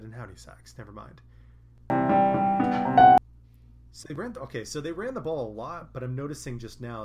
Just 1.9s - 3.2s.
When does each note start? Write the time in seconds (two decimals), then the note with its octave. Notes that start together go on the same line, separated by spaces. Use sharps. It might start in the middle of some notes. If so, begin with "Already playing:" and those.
Already playing: C3 E3 G3
2.09 G3
2.34 G3
2.60 B3
2.85 C3
2.97 F#5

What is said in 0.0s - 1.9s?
didn't have any sacks. Never mind.